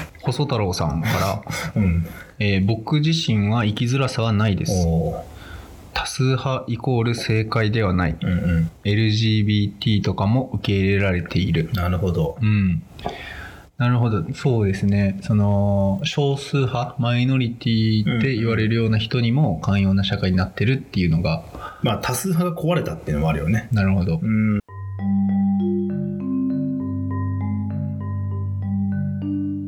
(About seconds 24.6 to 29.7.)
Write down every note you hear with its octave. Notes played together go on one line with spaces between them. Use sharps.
G2
G3
G3
F4
D3
C4
D3
G2
G2
G#3
D3
G2
G2
G3
D3
D4